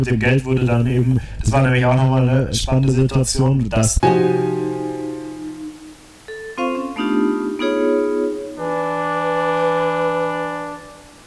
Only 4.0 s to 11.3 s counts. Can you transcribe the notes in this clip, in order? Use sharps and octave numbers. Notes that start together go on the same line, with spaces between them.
C3 F3 D#4 F#4 G4 D#5 G#5
A4
C4 F4 C5 F5 C#6
C#4
A3 B3 D4 D#4 F4 G4
B3 D#4 F4 G#4 C#5
E3 D4 B4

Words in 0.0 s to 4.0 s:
mit dem Geld wurde dann eben, das war nämlich auch nochmal eine spannende Situation, dass